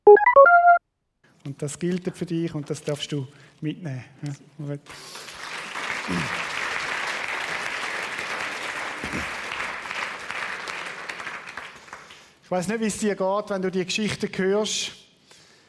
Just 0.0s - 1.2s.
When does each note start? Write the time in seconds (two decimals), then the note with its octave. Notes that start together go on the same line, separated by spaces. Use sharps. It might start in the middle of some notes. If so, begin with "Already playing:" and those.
0.07 G#4
0.17 G#5
0.26 B5
0.36 C#5
0.46 F5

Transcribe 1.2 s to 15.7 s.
Und das gilt für dich und das darfst du mitnehmen. Ich weiß nicht, wie es dir geht, wenn du die Geschichte hörst.